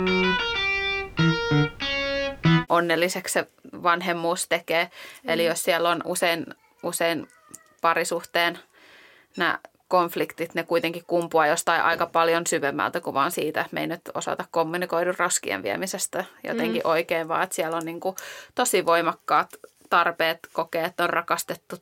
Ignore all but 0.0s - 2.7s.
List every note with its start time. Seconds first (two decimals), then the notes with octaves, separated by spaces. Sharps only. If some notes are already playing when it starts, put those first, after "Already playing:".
Already playing: F#3
0.08 A#4
0.24 B4
0.40 A#4
0.55 G4
1.19 E3 A#4
1.51 D3
1.82 C#4
2.45 E3 B3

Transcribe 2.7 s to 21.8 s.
onnelliseksi se vanhemmuus tekee. Mm. Eli jos siellä on usein, usein parisuhteen nämä konfliktit, ne kuitenkin kumpuaa jostain aika paljon syvemmältä kuin vaan siitä, että me ei nyt osata kommunikoida roskien viemisestä jotenkin mm. oikein, vaan että siellä on niin kuin tosi voimakkaat tarpeet kokea, että on rakastettu